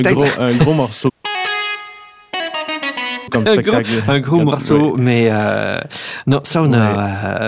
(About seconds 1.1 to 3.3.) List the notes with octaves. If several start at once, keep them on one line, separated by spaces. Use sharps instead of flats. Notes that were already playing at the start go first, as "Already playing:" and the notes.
G#4
F#4
G#4
F#4
E4
D#4
D#4
C#4
B3